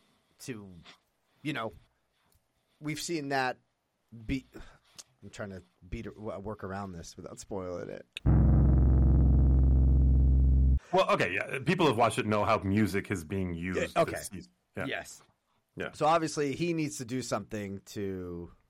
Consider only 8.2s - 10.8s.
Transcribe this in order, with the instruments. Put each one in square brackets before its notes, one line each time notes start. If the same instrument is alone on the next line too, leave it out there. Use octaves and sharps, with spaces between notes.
[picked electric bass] C2 A2 D#3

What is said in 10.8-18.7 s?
Well, okay, yeah. People have watched it know how music is being used. Yeah, okay. Yeah. Yes. Yeah. So obviously he needs to do something to